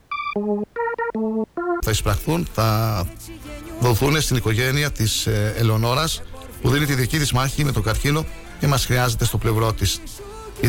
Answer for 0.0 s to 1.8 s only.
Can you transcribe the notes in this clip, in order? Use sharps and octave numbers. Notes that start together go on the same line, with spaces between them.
D6
G#3
A#4
A#4
A3
F4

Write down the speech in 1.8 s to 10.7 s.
θα εισπραχθούν θα δοθούν στην οικογένεια της ε, Ελεονόρας που δίνει τη δική της μάχη με τον καρκίνο και μας χρειάζεται στο πλευρό της οι